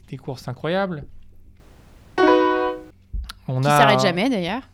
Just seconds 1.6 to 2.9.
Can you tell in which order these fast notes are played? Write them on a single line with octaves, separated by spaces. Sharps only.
F#4 D#4 B4